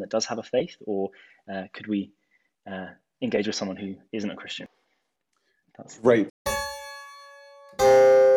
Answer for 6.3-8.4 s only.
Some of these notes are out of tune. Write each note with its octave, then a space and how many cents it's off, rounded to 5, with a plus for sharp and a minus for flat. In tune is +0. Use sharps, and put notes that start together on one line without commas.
C#5 +25 A5 -30
G4 +35 C5 +0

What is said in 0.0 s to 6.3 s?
that does have a faith, or uh, could we uh, engage with someone who isn't a Christian? That's great.